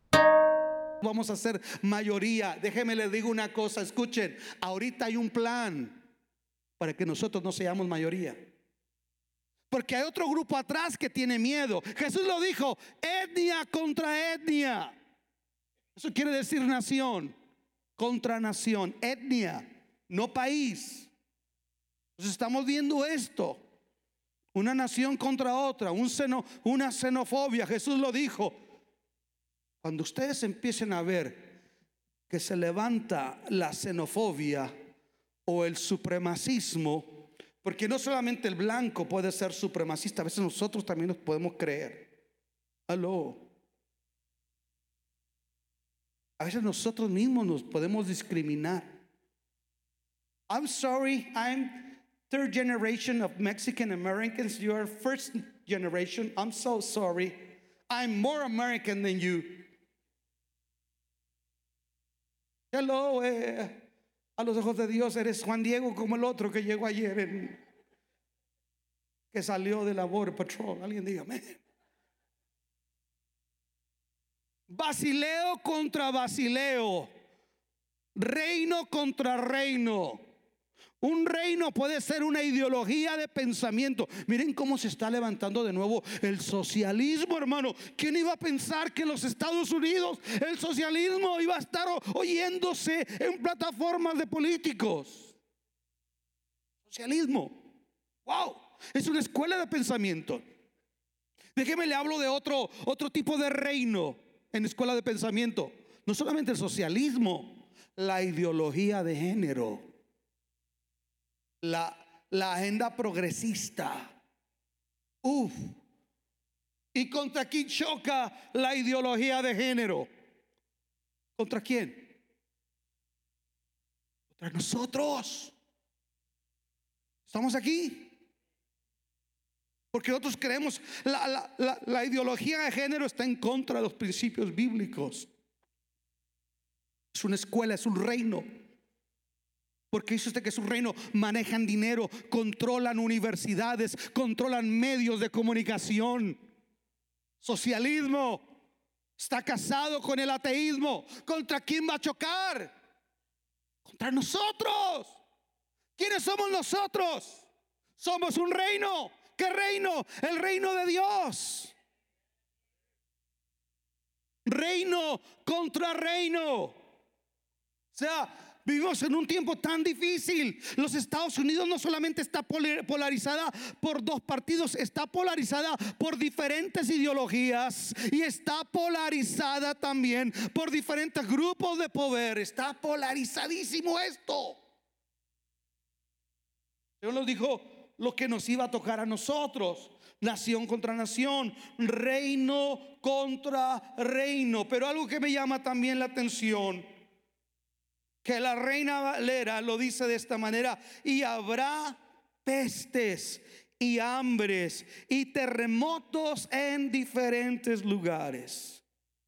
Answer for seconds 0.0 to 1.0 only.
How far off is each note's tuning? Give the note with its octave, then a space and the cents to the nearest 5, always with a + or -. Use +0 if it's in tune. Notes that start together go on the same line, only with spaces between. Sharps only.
D#4 +0 C#5 -10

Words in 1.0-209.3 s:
vamos a ser mayoría. Déjenme les digo una cosa, escuchen, ahorita hay un plan para que nosotros no seamos mayoría. Porque hay otro grupo atrás que tiene miedo. Jesús lo dijo, etnia contra etnia. Eso quiere decir nación contra nación, etnia, no país. Entonces estamos viendo esto una nación contra otra, una xenofobia. Jesús lo dijo. Cuando ustedes empiecen a ver que se levanta la xenofobia o el supremacismo, porque no solamente el blanco puede ser supremacista, a veces nosotros también nos podemos creer. Aló. A veces nosotros mismos nos podemos discriminar. I'm sorry, I'm third generation of Mexican Americans. You are first generation. I'm so sorry. I'm more American than you. Hello, eh, a los ojos de Dios eres Juan Diego como el otro que llegó ayer, en, que salió de la Border Patrol. Alguien dígame. Basileo contra Basileo. Reino contra reino. Un reino puede ser una ideología de pensamiento. Miren cómo se está levantando de nuevo el socialismo, hermano. ¿Quién iba a pensar que los Estados Unidos el socialismo iba a estar oyéndose en plataformas de políticos? Socialismo. Wow, es una escuela de pensamiento. Déjeme le hablo de otro, otro tipo de reino en escuela de pensamiento. No solamente el socialismo, la ideología de género, la, la agenda progresista. Uf. ¿Y contra quién choca la ideología de género? ¿Contra quién? Contra nosotros. ¿Estamos aquí? Porque nosotros creemos, la, la, ideología de género está en contra de los principios bíblicos. Es una escuela, es un reino. Porque dice usted que es un reino, manejan dinero, controlan universidades, controlan medios de comunicación. Socialismo está casado con el ateísmo. ¿Contra quién va a chocar? Contra nosotros. ¿Quiénes somos nosotros? Somos un reino. ¿Qué reino? El reino de Dios. Reino contra reino. O sea, vivimos en un tiempo tan difícil. Los Estados Unidos no solamente está polarizada por dos partidos, está polarizada por diferentes ideologías y está polarizada también por diferentes grupos de poder. Está polarizadísimo esto. Dios nos dijo, lo que nos iba a tocar a nosotros. Nación contra nación, reino contra reino. Pero algo que me llama también la atención, que la reina Valera lo dice de esta manera, y habrá pestes y hambres y terremotos en diferentes lugares.